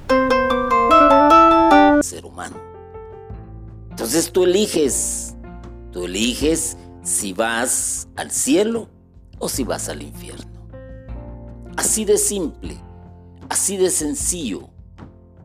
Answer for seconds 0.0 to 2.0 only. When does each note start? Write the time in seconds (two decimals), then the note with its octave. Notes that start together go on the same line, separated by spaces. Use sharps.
0.09 C4 C5
0.30 B3 C5
0.50 B3 D6
0.70 A#3 C5
0.90 D#4 E5
1.00 D4
1.10 C#4 A5
1.20 D4
1.30 E4 E5
1.51 A5
1.71 D4 G4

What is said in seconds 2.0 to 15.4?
ser humano. Entonces tú eliges, tú eliges si vas al cielo o si vas al infierno. Así de simple. Así de sencillo.